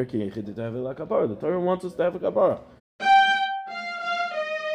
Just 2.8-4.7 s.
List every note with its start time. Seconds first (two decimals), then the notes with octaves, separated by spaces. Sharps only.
3.03 G5
3.70 F5
4.02 F5
4.35 D#5